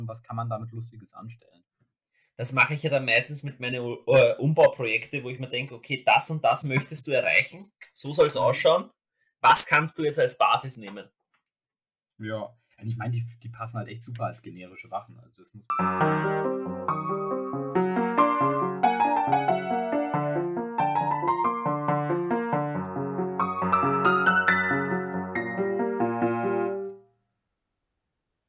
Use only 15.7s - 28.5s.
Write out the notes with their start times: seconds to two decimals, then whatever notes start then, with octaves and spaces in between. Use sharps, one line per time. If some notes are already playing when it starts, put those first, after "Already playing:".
Already playing: D6 E6
15.79 F#2
16.01 D#3
16.23 G3
16.44 C4
16.66 F#2
16.88 D#3 C#6 D#6
17.09 G3
17.31 C4
17.53 C#3
17.75 F#3
17.96 A#3
18.18 D4 C6 D6
18.40 C#3
18.61 F#3
18.83 A#3 F#5 G#5
19.00 D4 G#5 A#5
19.16 G5 A5
19.27 C#3
19.32 F#5 G#5
19.48 F#3 E5 F#5
19.70 A#3
19.92 D4
20.14 D3
20.35 F3
20.57 A#3
20.78 D3 G5 A5
20.95 G#5 A#5
21.01 D3
21.11 A5 B5
21.22 F3
21.28 A#5 C6
21.44 A#3 C6 D6
21.65 D3
21.88 D3
22.09 F3
22.31 A#3
22.52 D3
22.75 F#2
22.96 C#3
23.18 F#3
23.39 F#2 C#6 D#6
23.62 F#2
23.72 D6 E6
23.83 C#3
24.05 F#3 D#6 F6
24.26 F#2 E6 F#6
24.48 F#2 A6 B6
24.71 C#3
24.91 F#3
25.14 F#2
25.35 A#2 A#6 C7
25.58 G3
25.79 A#3
26.00 A#2
26.22 A#2
26.43 G3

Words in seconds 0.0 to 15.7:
und was kann man damit Lustiges anstellen. Das mache ich ja dann meistens mit meinen uh, Umbauprojekten, wo ich mir denke, okay, das und das möchtest du erreichen, so soll es mhm. ausschauen. Was kannst du jetzt als Basis nehmen? Ja, ich meine, die, die passen halt echt super als generische Wachen, also das muss